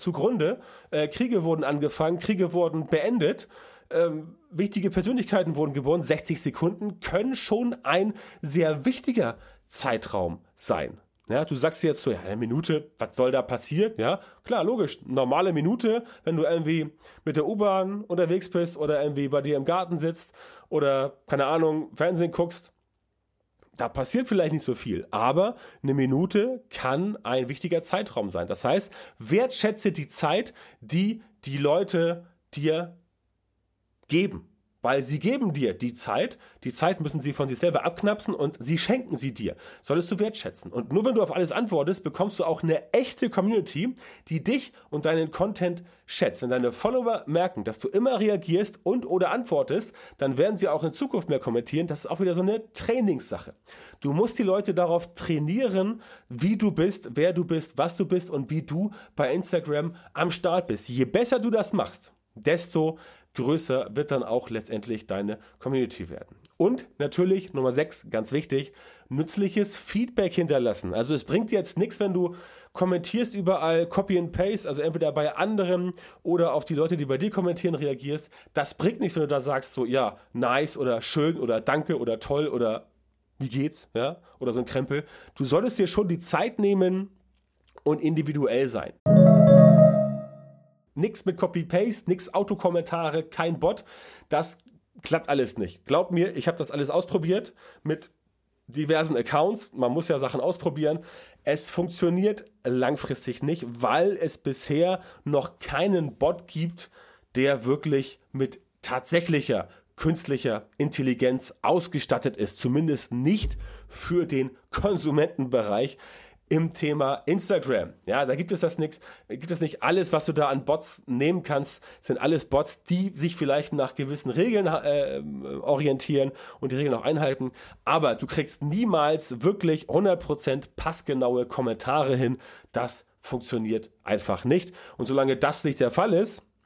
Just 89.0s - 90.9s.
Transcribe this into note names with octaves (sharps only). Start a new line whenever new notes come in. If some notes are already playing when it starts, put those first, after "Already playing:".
C#3 E3 G#3 D#5
C#5
E5
D#5
C#3 E3 G#3 C#5
D#5
E5
D#5